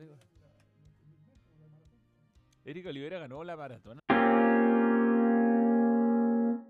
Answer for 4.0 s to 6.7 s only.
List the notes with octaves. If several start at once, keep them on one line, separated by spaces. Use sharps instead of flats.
A#3 C4 C#4 F4 G4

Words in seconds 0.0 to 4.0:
digo. Erika Olivera ganó la maratón